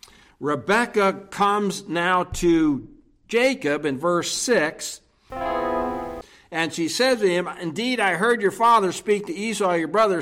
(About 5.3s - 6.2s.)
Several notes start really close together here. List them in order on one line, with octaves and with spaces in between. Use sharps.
C4 F4 E4 G#4 B3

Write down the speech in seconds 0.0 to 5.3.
Rebecca comes now to Jacob in verse 6